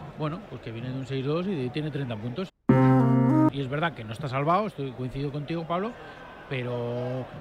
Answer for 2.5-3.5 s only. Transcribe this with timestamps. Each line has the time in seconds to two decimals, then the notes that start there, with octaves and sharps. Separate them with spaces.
2.69 C3 C4
3.00 A#3
3.30 D#4